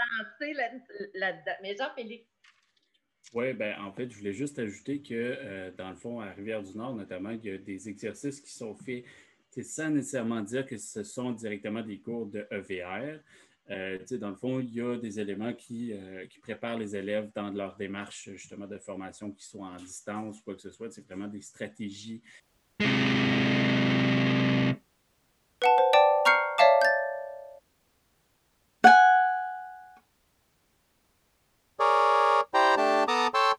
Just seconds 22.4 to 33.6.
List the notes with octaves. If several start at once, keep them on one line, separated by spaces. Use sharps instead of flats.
C3 G#3
B4 F#5 A5
C5
D5 G5 A5 D6
A#5 C#6 F6 G6 C7 C#7
C#5 D5 E5 F5 A5 D6
G6 A6
F#5 G#5
G#4 A#4 C#5 D5
E4 G4 C5 D5 G5 A#5
A3 D4 G4 A5
B3 A4 A5 A#5 D6 D#6
A4 C#5 G5 A5 C6 E6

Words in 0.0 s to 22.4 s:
lancer là-dedans. Mais Jean-Félix, oui, ben, en fait, je voulais juste ajouter que, euh, dans le fond, à Rivière-du-Nord, notamment, il y a des exercices qui sont faits sans nécessairement dire que ce sont directement des cours de EVR. Euh, dans le fond, il y a des éléments qui, euh, qui, préparent les élèves dans leur démarche justement de formation qui sont en distance ou quoi que ce soit. C'est vraiment des stratégies